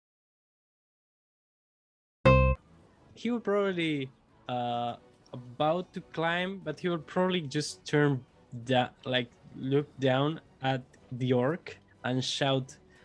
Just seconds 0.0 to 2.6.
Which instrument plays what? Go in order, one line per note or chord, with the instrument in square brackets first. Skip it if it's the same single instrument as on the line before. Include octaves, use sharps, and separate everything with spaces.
[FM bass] C2 [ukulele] C5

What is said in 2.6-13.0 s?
He will probably uh about to climb, but he would probably just turn that like look down at the orc and shout,